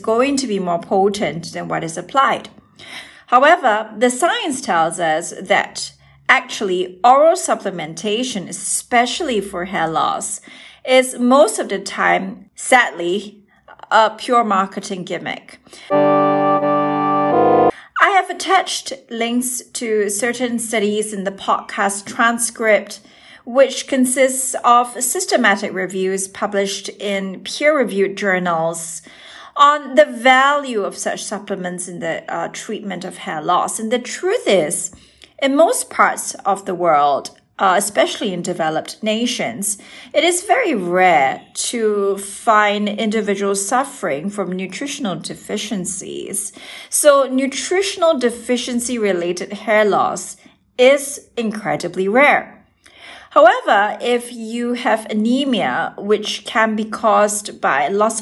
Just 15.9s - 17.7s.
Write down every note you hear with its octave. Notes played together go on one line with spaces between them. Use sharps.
D3 G3 D4 G4 D5
D3 G3 D4 G4 D5
G#2 D#3 B3 F4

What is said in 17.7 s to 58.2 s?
I have attached links to certain studies in the podcast transcript, which consists of systematic reviews published in peer reviewed journals on the value of such supplements in the uh, treatment of hair loss. And the truth is, in most parts of the world, uh, especially in developed nations, it is very rare to find individuals suffering from nutritional deficiencies. So, nutritional deficiency related hair loss is incredibly rare. However, if you have anemia, which can be caused by loss